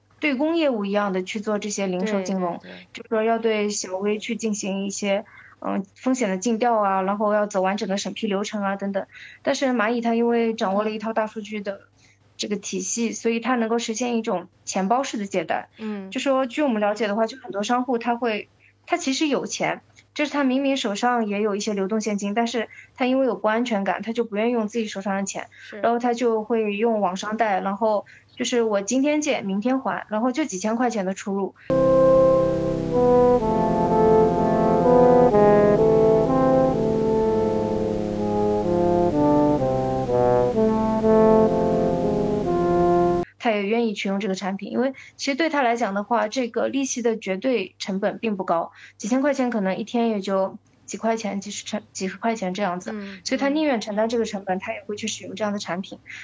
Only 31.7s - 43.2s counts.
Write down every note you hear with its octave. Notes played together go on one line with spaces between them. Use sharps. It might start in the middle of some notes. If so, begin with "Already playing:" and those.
Already playing: C2 C3 E3 C4 C5
B3 B4
E2 C3 F3 A3 A4
A3 A4
A3 A4
B3 B4
D2 C3 E3 G#3 G#4
A3 A4
C4 C5
A3 A4
G#2 F3
G#3 G#4
F3 F4
C2 B2 D3 D4
C3 C4
B2 B3
A3
E2 C3 F3 A3
A3
G#3
F3 F4
C2